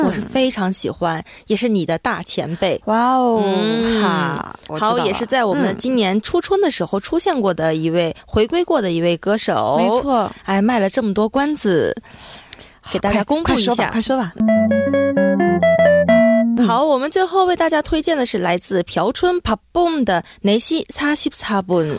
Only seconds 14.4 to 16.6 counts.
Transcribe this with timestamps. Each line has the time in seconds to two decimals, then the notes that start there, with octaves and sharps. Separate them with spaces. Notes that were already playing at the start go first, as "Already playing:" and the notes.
Already playing: A3
14.48 E5
14.56 G2
14.71 C#5
14.86 C#4
14.94 C#5
15.16 G3 C#5
15.40 F4
15.47 F2
15.63 E5
15.78 F2 E5
15.85 D5
16.08 A#3 E5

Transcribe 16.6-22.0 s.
好，我们最后为大家推荐的是来自朴春 Paboom 的《梅西擦西擦布》，